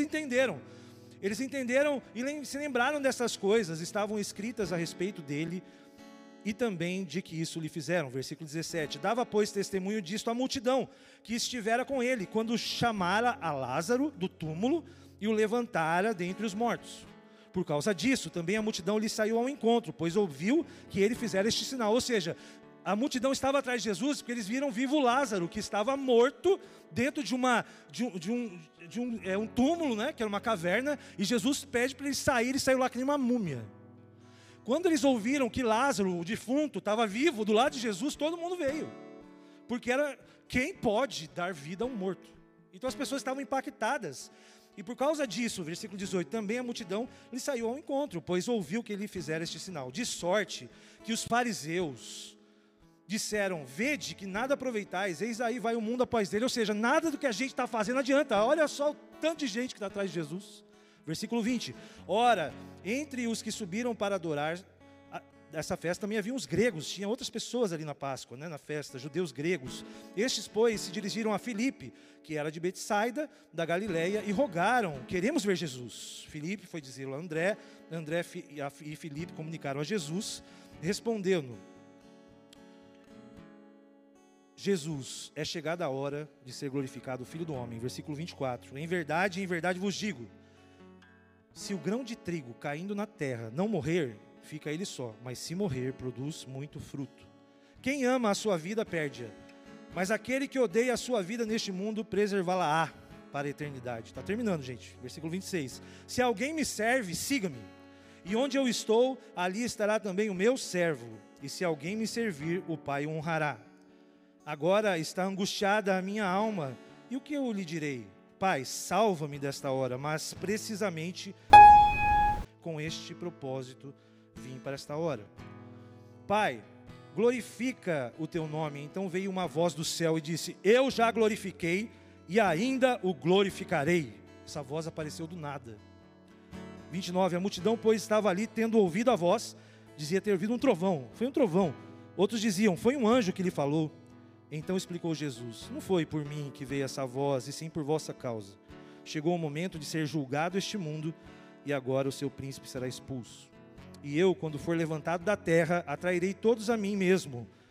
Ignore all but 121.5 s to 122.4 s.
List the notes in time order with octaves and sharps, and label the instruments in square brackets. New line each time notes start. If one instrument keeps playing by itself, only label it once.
[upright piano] G#5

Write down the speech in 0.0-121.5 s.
entenderam. Eles entenderam e se lembraram dessas coisas, estavam escritas a respeito dele e também de que isso lhe fizeram. Versículo 17: Dava, pois, testemunho disto à multidão que estivera com ele, quando chamara a Lázaro do túmulo e o levantara dentre os mortos. Por causa disso, também a multidão lhe saiu ao encontro, pois ouviu que ele fizera este sinal. Ou seja, a multidão estava atrás de Jesus porque eles viram vivo Lázaro, que estava morto dentro de, uma, de um, de um, de um, é, um túmulo, né, que era uma caverna, e Jesus pede para ele sair e saiu lá que nem uma múmia. Quando eles ouviram que Lázaro, o defunto, estava vivo do lado de Jesus, todo mundo veio. Porque era quem pode dar vida a um morto. Então as pessoas estavam impactadas. E por causa disso, versículo 18, também a multidão lhe saiu ao encontro, pois ouviu que ele fizera este sinal. De sorte que os fariseus disseram: Vede que nada aproveitais, eis aí vai o mundo após dele. Ou seja, nada do que a gente está fazendo adianta. Olha só o tanto de gente que está atrás de Jesus. Versículo 20: Ora, entre os que subiram para adorar essa festa também havia os gregos, tinha outras pessoas ali na Páscoa, né, na festa, judeus gregos. Estes, pois, se dirigiram a Filipe, que era de Betsaida, da Galileia, e rogaram: Queremos ver Jesus. Filipe foi dizer a André, André e Filipe comunicaram a Jesus, respondendo: Jesus, é chegada a hora de ser glorificado o Filho do Homem. Versículo 24: Em verdade, em verdade vos digo se o grão de trigo caindo na terra não morrer, fica ele só, mas se morrer, produz muito fruto. Quem ama a sua vida, perde-a. Mas aquele que odeia a sua vida neste mundo, preservá-la-á para a eternidade. Está terminando, gente. Versículo 26. Se alguém me serve, siga-me. E onde eu estou, ali estará também o meu servo. E se alguém me servir, o Pai o honrará. Agora está angustiada a minha alma. E o que eu lhe direi? Pai, salva-me desta hora, mas precisamente